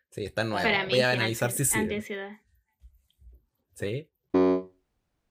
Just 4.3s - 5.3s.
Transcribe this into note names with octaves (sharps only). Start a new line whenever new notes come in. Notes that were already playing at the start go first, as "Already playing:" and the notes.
F#2